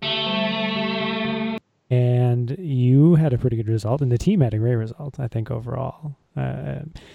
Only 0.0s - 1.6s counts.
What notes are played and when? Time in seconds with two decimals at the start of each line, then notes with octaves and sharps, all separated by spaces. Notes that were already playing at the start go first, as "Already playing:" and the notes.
0.03 D3 A3
0.26 G3
0.52 G3
0.76 D3
1.00 D3
1.25 D3